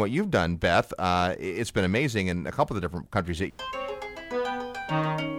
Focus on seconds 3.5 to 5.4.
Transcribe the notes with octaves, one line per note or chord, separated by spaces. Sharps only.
C5
C4 C#5
G#4
G#4
E4
B3 B4
G5
B4
G5
D#3 C#4 D#4
C#4
C#4